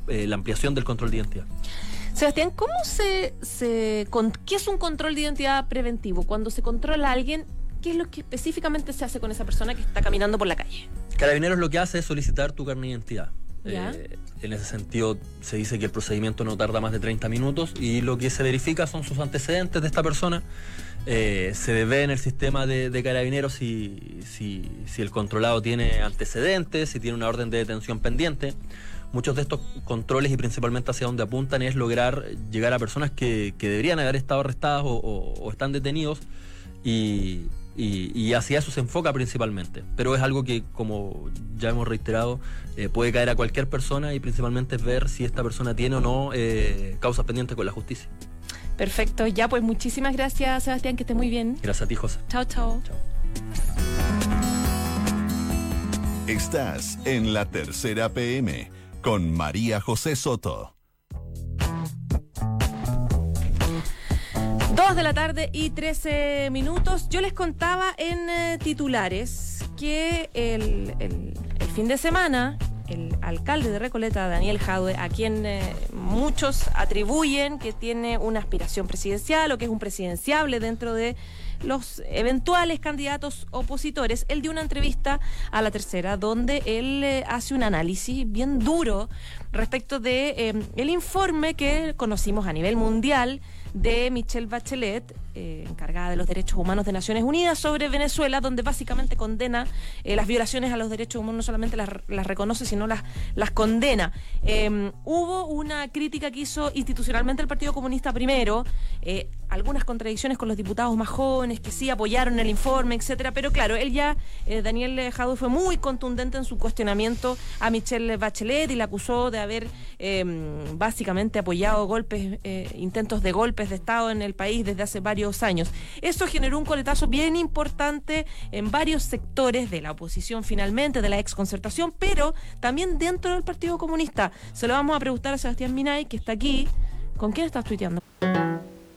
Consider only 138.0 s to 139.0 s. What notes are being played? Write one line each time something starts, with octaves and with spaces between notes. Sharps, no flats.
F#3
E3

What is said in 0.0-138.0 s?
eh, la ampliación del control de identidad. Sebastián, ¿cómo se, se con, qué es un control de identidad preventivo? Cuando se controla a alguien, ¿qué es lo que específicamente se hace con esa persona que está caminando por la calle? Carabineros lo que hace es solicitar tu carne de identidad. Eh, en ese sentido, se dice que el procedimiento no tarda más de 30 minutos y lo que se verifica son sus antecedentes de esta persona. Eh, se ve en el sistema de, de carabineros si, si, si el controlado tiene antecedentes, si tiene una orden de detención pendiente. Muchos de estos controles y principalmente hacia donde apuntan es lograr llegar a personas que, que deberían haber estado arrestadas o, o- o están detenidos y, y- y hacia eso se enfoca principalmente. Pero es algo que, como ya hemos reiterado, eh, puede caer a cualquier persona y principalmente es ver si esta persona tiene o no eh, causas pendientes con la justicia. Perfecto, ya pues muchísimas gracias Sebastián, que esté muy bien. Gracias a ti, José. Chao, chao. Estás en la tercera PM con María José Soto. Dos de la tarde y 13 minutos. Yo les contaba en eh, titulares que el, el- fin de semana el alcalde de Recoleta, Daniel Jadwe, a quien eh, muchos atribuyen que tiene una aspiración presidencial o que es un presidenciable dentro de los eventuales candidatos opositores, él dio una entrevista a la tercera donde él eh, hace un análisis bien duro respecto de el informe que conocimos a nivel mundial de Michelle Bachelet, eh, encargada de los derechos humanos de Naciones Unidas, sobre Venezuela, donde básicamente condena eh, las violaciones a los derechos humanos, no solamente las, las reconoce, sino las, las condena. Eh, hubo una crítica que hizo institucionalmente el Partido Comunista primero, algunas contradicciones con los diputados más jóvenes que sí apoyaron el informe, etcétera, pero claro, él ya, eh, Daniel Jadwe fue muy contundente en su cuestionamiento a Michelle Bachelet y la acusó de haber eh, básicamente apoyado golpes, eh, intentos de golpes de Estado en el país desde hace varios años. Eso generó un coletazo bien importante en varios sectores de la oposición finalmente, de la exconcertación, pero también dentro del Partido Comunista. Se lo vamos a preguntar a Sebastián Minay, que está aquí. ¿Con quién estás tuiteando?